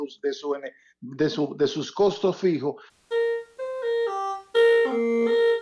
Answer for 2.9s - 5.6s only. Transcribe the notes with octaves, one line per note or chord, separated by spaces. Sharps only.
A#4
C5
A#4
G4
A#4
C4
A#3
A#4